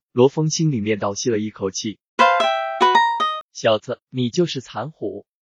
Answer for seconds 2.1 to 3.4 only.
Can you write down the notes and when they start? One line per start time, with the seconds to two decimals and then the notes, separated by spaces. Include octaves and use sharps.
2.19 B4 C5 F5 A5
2.40 E5 G5
2.81 F#4 B4
2.95 A#5
3.20 D#5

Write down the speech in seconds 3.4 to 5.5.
小子，你就是残虎！